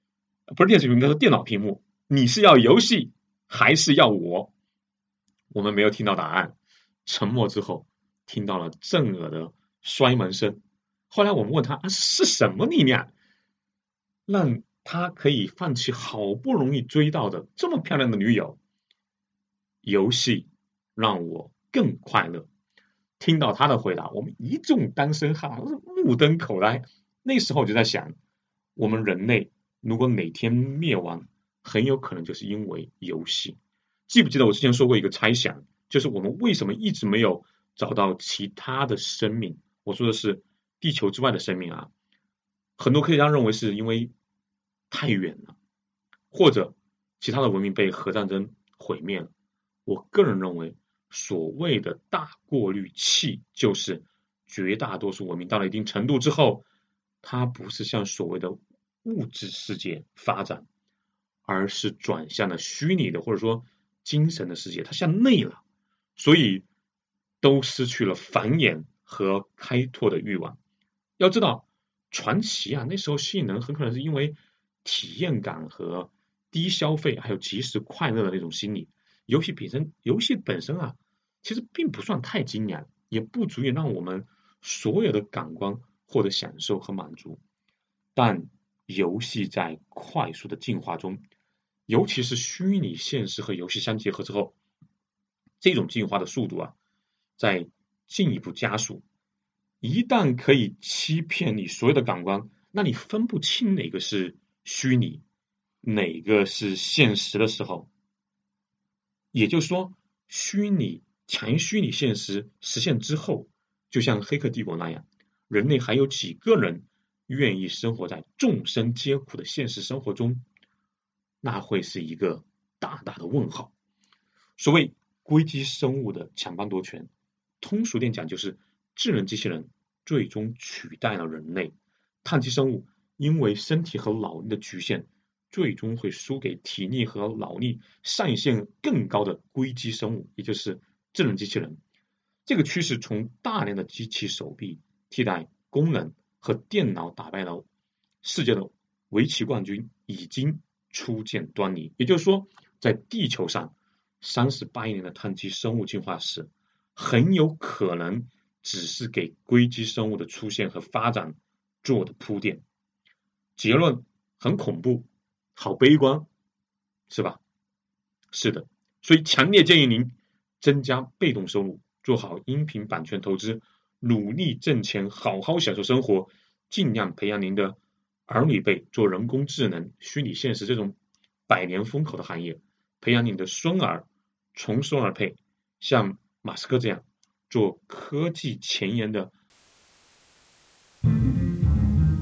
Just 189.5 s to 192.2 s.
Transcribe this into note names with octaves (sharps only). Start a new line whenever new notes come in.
A#2 D#3 G3 A3
C2 G#2 G#3 C4
F3
D2 G#2 D3
C#2 C#3 G#3
E2 D#3